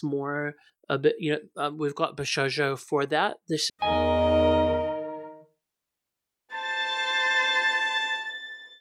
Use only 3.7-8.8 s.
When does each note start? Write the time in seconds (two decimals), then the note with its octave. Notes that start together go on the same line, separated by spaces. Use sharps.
3.82 E2 D#3 A#4 D#5 G#5
6.54 C5 A5 A6